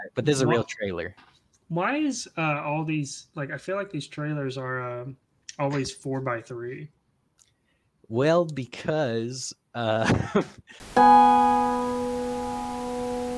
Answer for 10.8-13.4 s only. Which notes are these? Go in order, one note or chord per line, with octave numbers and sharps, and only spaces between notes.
B3 G#5